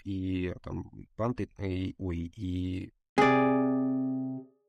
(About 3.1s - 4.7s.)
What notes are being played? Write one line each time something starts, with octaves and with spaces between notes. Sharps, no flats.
C3 G#4 D5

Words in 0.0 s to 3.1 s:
и там панты, и, ой, и...